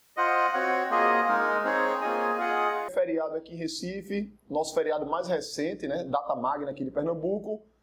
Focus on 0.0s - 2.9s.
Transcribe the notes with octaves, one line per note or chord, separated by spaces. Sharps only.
F4 C5 D#5 F#5
C4 F#4 C#5 F#5
A#3 F4 G#4 D#5
G#3 D#4 A#4
C4 D#4 G#4 C#5
A#3 F4 G#4 D#5 G#5
F4 G#4 D#5 F#5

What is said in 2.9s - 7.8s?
feriado aqui em Recife, nosso feriado mais recente, né, data magna aqui de Pernambuco,